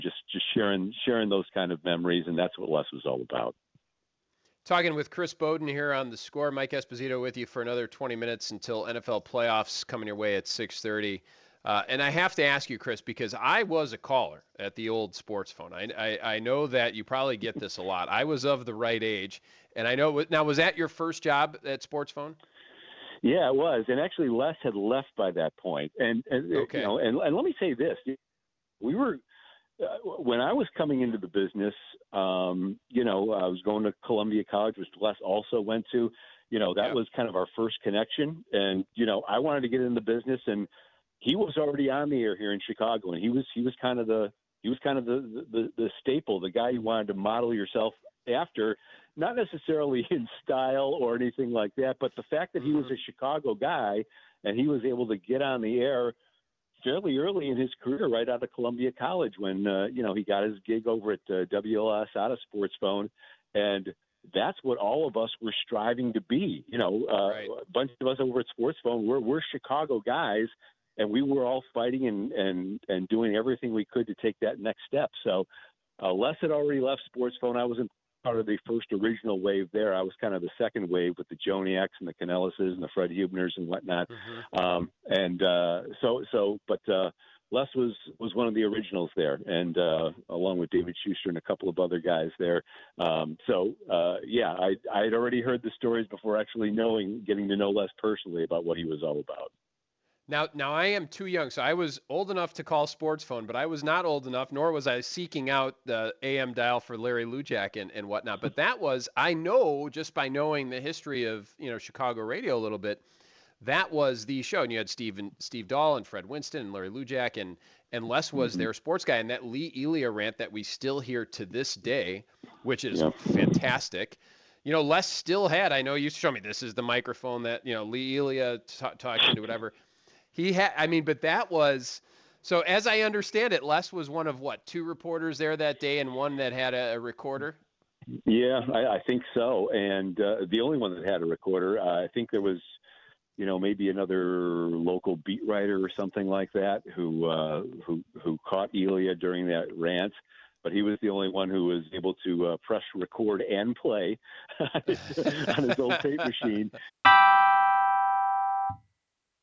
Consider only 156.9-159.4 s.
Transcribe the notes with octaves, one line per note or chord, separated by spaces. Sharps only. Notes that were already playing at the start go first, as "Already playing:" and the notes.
G5 B5 D6 E6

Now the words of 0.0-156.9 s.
Just just sharing sharing those kind of memories, and that's what Les was all about. Talking with Chris Bowden here on the score. Mike Esposito with you for another 20 minutes until NFL playoffs coming your way at 6:30. Uh, and I have to ask you, Chris, because I was a caller at the old sports phone. I, I, I know that you probably get this a lot. I was of the right age, and I know. Now, was that your first job at Sports Phone? Yeah, it was. And actually, Les had left by that point. And, and okay. you know, and, and let me say this: we were uh, when I was coming into the business. Um, you know, I was going to Columbia College, which Les also went to. You know, that yeah. was kind of our first connection, and you know, I wanted to get in the business, and he was already on the air here in Chicago, and he was he was kind of the he was kind of the the, the staple, the guy you wanted to model yourself after, not necessarily in style or anything like that, but the fact that he was mm-hmm. a Chicago guy and he was able to get on the air fairly early in his career, right out of Columbia College, when uh, you know he got his gig over at uh, WLS out of Sports Phone, and that's what all of us were striving to be. You know, uh, right. a bunch of us over at Sports Phone, we're we're Chicago guys, and we were all fighting and and and doing everything we could to take that next step. So, uh, Les had already left Sports Phone. I was in part of the first original wave there. I was kind of the second wave with the Joniaks and the Canellises and the Fred Hubners and whatnot. Mm-hmm. Um, and uh, so, so, but uh, Les was was one of the originals there, and uh, along with David Schuster and a couple of other guys there. Um, so, uh, yeah, I I had already heard the stories before actually knowing, getting to know Les personally about what he was all about. Now, now I am too young, so I was old enough to call sports phone, but I was not old enough, nor was I seeking out the AM dial for Larry Lujack and, and whatnot. But that was, I know just by knowing the history of you know Chicago radio a little bit, that was the show. And you had Steve and Steve Dahl and Fred Winston and Larry Lujack and and Les was mm-hmm. their sports guy. And that Lee Elia rant that we still hear to this day, which is yep. fantastic you know, Les still had. I know you show me this is the microphone that you know Lee Elia t- talking to whatever. He had, I mean, but that was so. As I understand it, Les was one of what two reporters there that day, and one that had a, a recorder. Yeah, I, I think so. And uh, the only one that had a recorder, uh, I think there was, you know, maybe another local beat writer or something like that who uh, who who caught Elia during that rant. But he was the only one who was able to uh, press record and play on his old tape machine.